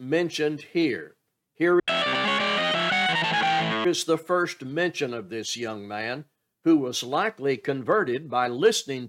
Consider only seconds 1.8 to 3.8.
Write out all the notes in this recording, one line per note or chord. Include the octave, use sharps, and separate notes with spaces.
F2 E5
C3 D5
D5
G#3 C#5
G#3 D5
F2 D#5
F3 E5
G3 F#5
E3
A#5
A2 A5
G#5
E3 G5
A2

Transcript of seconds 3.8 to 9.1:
is the first mention of this young man who was likely converted by listening